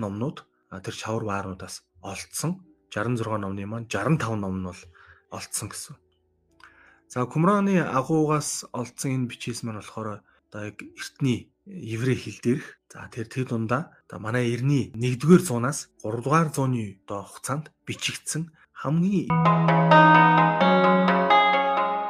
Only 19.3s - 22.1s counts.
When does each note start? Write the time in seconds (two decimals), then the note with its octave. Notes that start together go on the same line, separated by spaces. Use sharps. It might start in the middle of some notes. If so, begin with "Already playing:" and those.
Already playing: E3 B3
19.45 G#3
19.68 C#3
19.91 D#4
20.14 B3
20.38 G#3
20.61 F#3 C#4
20.84 G#3
21.08 C#3
21.30 G#4
21.53 C#4
21.77 G#3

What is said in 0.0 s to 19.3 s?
номнууд тэр чавар баарнуудаас олдсон. 66 номны маань 65 ном нь бол олдсон гэсэн. За Кумраны агуугаас олдсон энэ бичээс маань болохоор одоо яг эртний еврей хэл дээрх за тэр тэр дундаа одоо манай эртний 1-р зуунаас 3-р зууны одоо хугацаанд бичигдсэн хамгийн